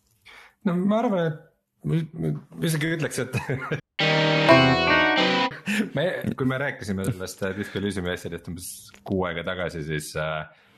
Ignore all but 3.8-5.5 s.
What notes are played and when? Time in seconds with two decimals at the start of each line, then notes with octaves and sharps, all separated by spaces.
4.00 D#3 G3 D#4
4.49 E2 C3 C4 E4 F#4 C5
4.87 D4 D#4
5.18 F#3 C4 B4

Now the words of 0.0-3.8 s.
no ma arvan, et ma isegi ütleks, et